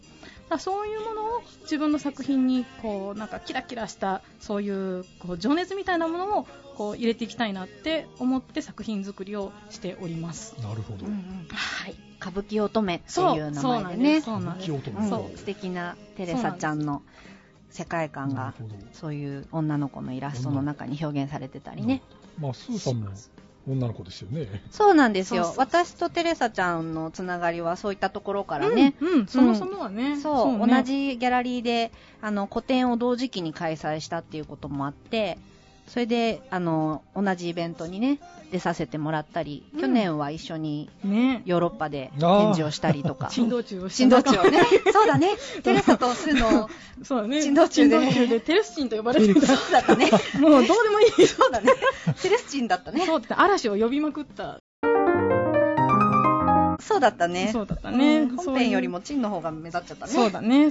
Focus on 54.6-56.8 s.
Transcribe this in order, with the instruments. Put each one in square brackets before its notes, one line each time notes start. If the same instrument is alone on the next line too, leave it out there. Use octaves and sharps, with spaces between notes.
[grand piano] D4 A#4
G4
D4
F4
G2 A#4
A#2 C5
D#4
D5
D#4
C3 A#5
D6
G#3
D#6
C3 D6
D#4 C6
F2
G#5
D#4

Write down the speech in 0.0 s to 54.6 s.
だからそういうものを自分の作品にこうなんかキラキラしたそういうこう情熱みたいなものをこう入れていきたいなって思って作品作りをしております。なるほど。うんうんはい。歌舞伎乙女ってそういう名そうなんで前でねす。そうなんです。歌舞伎乙女うんそう素敵なテレサちゃんの世界観がそういう女の子のイラストの中に表現されてたりね。まあ、スーさんも女の子ですよね。そうなんですよ。そうそう私とテレサちゃんのつながりはそういったところからね、うん、うん、そもそもはね。そうね。同じギャラリーであの個展を同時期に開催したっていうこともあってそれであの同じイベントにね出させてもらったり、うん去年は一緒にね。ヨーロッパで展示をしたりとか珍道中を 珍道中をね そうだね テレサとスーのそうだね。珍道中で珍道中でテレスチンと呼ばれてた。そうだったねもうどうでもいい。そうだねテレスチンだったねそうだって嵐を呼びまくった。